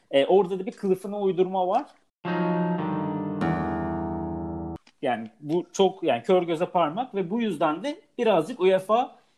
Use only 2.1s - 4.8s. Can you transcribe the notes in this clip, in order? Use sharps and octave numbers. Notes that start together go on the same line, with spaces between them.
F3 F#3 D#4
G2 D3 D#3
E2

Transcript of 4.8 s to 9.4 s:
Yani bu çok yani kör göze parmak ve bu yüzden de birazcık UEFA